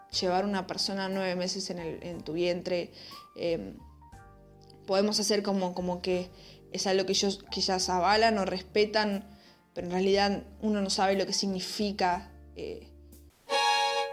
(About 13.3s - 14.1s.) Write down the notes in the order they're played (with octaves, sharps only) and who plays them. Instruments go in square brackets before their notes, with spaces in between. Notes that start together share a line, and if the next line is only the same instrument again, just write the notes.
[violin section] A#4 C#5 G#5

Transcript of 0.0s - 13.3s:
llevar una persona nueve meses en, tu vientre. Em, podemos hacer como, como que es algo que ellos quizás avalan o respetan pero en realidad uno no sabe lo que significa eh,